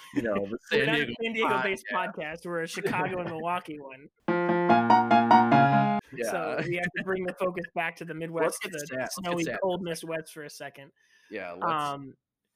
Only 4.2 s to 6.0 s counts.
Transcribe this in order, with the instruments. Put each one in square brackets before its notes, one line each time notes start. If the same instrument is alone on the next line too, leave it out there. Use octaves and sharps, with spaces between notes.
[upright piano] F3
F3
A#2 F5 G#5
A#2 F#5 A#5
A#2 F5 G#5
A#2 F#5 A#5
C#3 F5 G#5
G#3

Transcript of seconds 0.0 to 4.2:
you know the San Diego. San Diego based podcast. podcast. We're a Chicago and Milwaukee one.